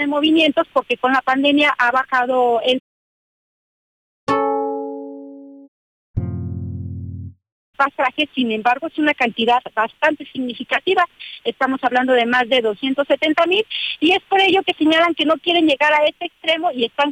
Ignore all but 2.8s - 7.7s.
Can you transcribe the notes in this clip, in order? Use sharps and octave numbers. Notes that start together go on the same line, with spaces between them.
C#4 A4
F#2 A2 C3 F3